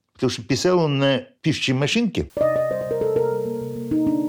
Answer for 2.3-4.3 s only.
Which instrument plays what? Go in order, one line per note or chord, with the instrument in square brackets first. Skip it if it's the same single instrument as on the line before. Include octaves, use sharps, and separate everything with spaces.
[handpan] D5
C3 D#5
C3 D#5
G3 C5
C5
C3 A#4
C3 A4
C3 A#4
G3
A#3
C3
A#3
C3 D#4
C3 D4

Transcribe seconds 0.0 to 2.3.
Потому что писал он на пишущей машинке.